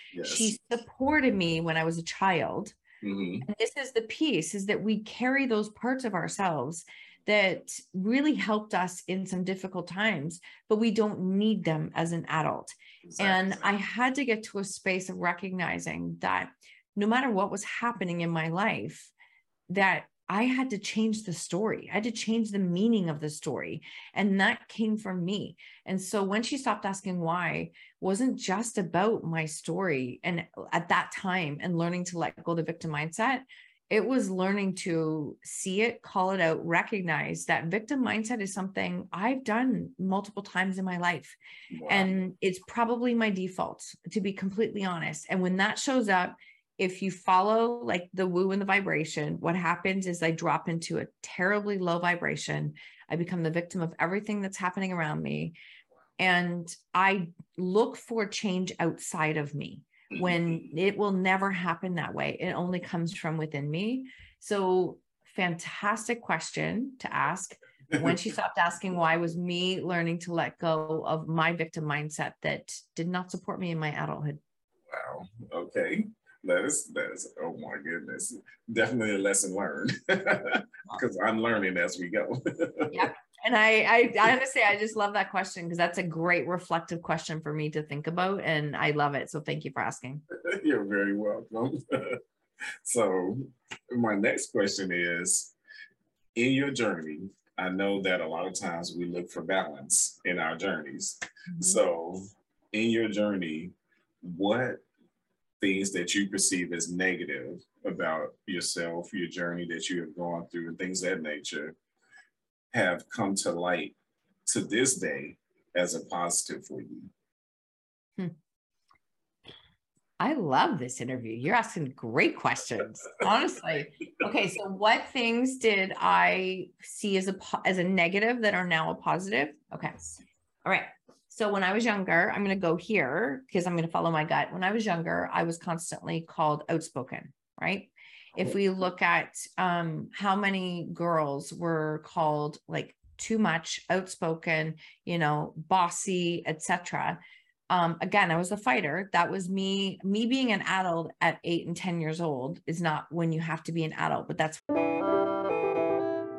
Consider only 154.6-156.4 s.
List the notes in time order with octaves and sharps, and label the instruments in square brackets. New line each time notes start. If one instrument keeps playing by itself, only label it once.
[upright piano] D4
[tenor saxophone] E3 [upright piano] E4
[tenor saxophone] G3
[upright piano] E4
G4
[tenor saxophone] G3
G3
[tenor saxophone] E3 [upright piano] A4
[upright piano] G4
[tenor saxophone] E3 [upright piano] E4
[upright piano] G4
[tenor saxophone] E4